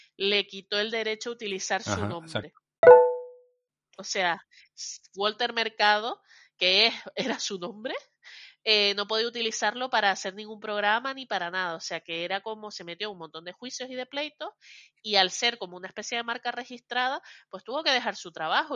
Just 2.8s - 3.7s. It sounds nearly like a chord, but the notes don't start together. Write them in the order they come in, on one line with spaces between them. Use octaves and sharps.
E5 B4 A5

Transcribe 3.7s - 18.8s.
O sea, Walter Mercado, que es, era su nombre, eh, no podía utilizarlo para hacer ningún programa ni para nada. O sea que era como se metió en un montón de juicios y de pleitos y al ser como una especie de marca registrada, pues tuvo que dejar su trabajo